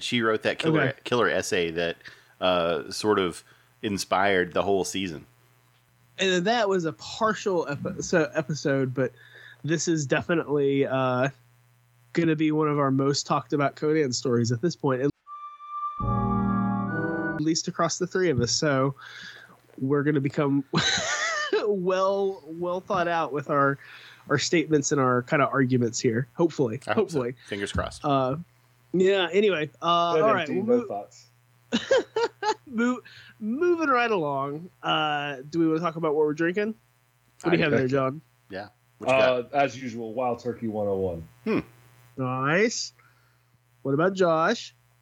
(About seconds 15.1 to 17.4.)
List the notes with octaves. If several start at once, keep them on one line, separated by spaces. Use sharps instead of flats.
D6
A#1 G3 A#3 C#4
D#3 E3 G3 F#6